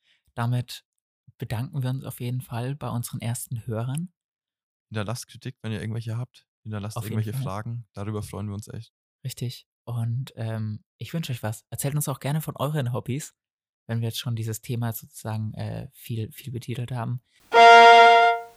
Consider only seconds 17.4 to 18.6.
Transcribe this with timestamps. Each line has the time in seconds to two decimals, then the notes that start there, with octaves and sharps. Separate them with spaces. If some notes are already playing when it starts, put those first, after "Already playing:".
17.53 A#4 F5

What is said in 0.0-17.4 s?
damit bedanken wir uns auf jeden Fall bei unseren ersten Hörern. Hinterlasst Kritik, wenn ihr irgendwelche habt. Hinterlasst Auf irgendwelche. Fragen. Darüber freuen wir uns echt. Richtig. Und ähm, ich wünsche euch was. Erzählt uns auch gerne von euren Hobbys, wenn wir jetzt schon dieses Thema sozusagen äh, viel, viel betitelt haben.